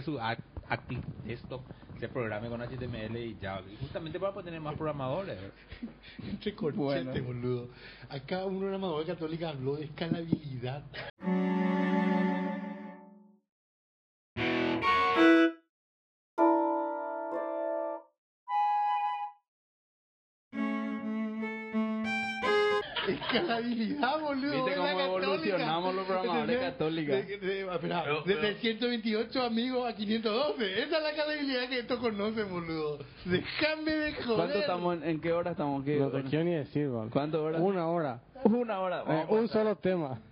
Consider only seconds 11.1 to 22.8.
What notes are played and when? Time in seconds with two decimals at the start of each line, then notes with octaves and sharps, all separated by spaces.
11.22 F#3 G#3 C#4 D4
14.37 B2 E3
14.83 A#4 F#5 C#6
15.15 E4 B4
16.38 D4 E4 A#4
17.31 C5 D5 E5
18.48 G#5 B5
20.54 A3 C#4
21.01 A3
21.40 A4
21.72 A3
22.05 G5
22.43 G#4 C5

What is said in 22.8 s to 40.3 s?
escalabilidad, boludo. ¿Viste de cómo católica. evolucionamos los programadores católicos? De, de- espera, Pero- de pero- 328 amigos a 512. Esa es la escalabilidad que estos conocen, boludo. Déjame de joder. ¿Cuánto estamos en, en qué hora estamos? ¿Qué No te quiero ni decir. ¿Cuánto hora? Una hora. Una hora. Eh, un solo tema.